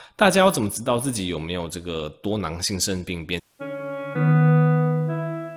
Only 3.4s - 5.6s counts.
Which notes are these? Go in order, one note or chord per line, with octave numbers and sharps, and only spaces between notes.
D3 C#4
D#3 B3
E4